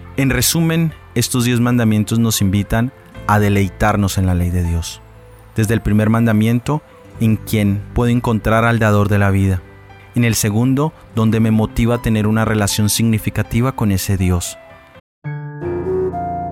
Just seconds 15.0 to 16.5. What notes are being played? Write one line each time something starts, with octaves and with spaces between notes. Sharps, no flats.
D3 G#6 C#7
B1 F2 F4 D7
F#4
F5